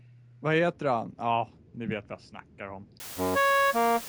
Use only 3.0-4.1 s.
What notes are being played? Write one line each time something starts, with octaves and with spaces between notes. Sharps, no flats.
F#2
C#5
A#3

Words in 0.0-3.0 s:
Vad heter han? Ja, ni vet vad jag snackar om.